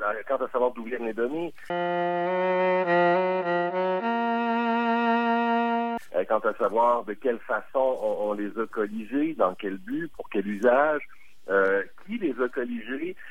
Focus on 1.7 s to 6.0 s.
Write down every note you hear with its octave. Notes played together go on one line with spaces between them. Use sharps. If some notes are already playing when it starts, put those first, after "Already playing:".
Already playing: F3
F#3
F3
F#3
F3
F#3
A#3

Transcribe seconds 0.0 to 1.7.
quant à savoir d'où viennent les données,